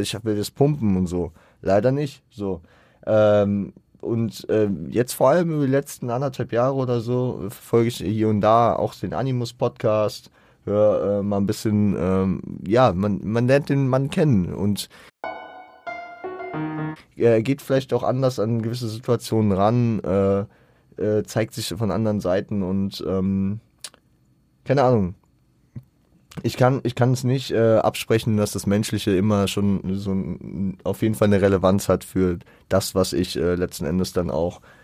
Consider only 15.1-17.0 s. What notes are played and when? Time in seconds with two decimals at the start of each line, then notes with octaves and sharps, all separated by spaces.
15.24 F#5
15.87 F5
16.24 F#4
16.39 F5
16.53 D#3
16.78 D#3